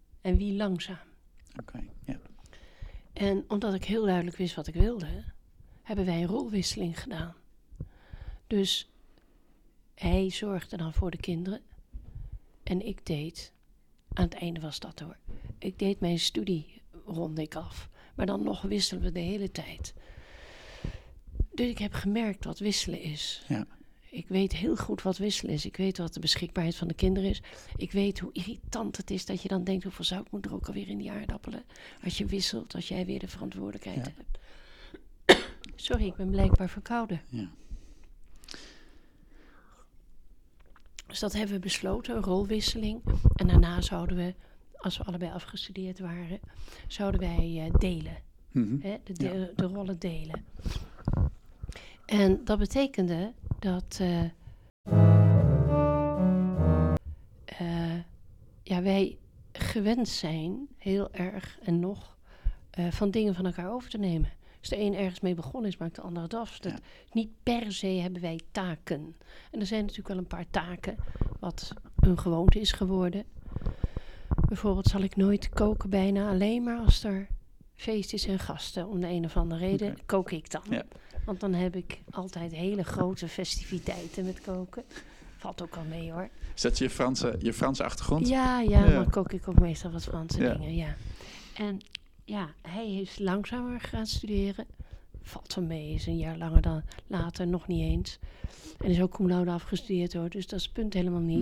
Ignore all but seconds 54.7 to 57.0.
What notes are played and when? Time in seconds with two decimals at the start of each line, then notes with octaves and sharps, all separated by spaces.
54.88 G#2 E3
55.40 D2 C3
55.70 D4
56.16 F#3
56.55 E2 D#3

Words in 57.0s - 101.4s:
eh, ja, wij gewend zijn, heel erg en nog, van dingen van elkaar over te nemen. Als de een ergens mee begonnen is, maakt de ander het af. Dat, Ja. Niet per se hebben wij taken. En er zijn natuurlijk wel een paar taken wat een gewoonte is geworden. Bijvoorbeeld zal ik nooit koken bijna alleen maar als er feest is en gasten. Om de een of andere reden kook ik dan. Ja. Want dan heb ik altijd hele grote festiviteiten met koken. Valt ook al mee hoor. Is dat je Franse, je Franse achtergrond? Ja, ja, Ja. maar kook ik ook meestal wat Franse Ja. dingen, ja. En ja, hij is langzamer gaan studeren. Valt wel mee, is een jaar langer dan later, nog niet eens. En is ook cum laude afgestudeerd hoor, dus dat is het punt helemaal niet.